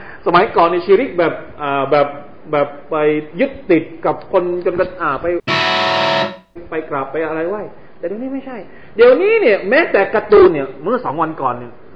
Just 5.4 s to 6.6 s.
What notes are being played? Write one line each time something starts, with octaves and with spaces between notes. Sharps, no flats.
F#3 E4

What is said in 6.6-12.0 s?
ไปกราบไปอะไรไหวแต่เดี๋ยวนี้ไม่ใช่เดี๋ยวนี้เนี่ย แม้แต่การ์ตูนเนี่ยเมื่อสองวันก่อนเนี่ย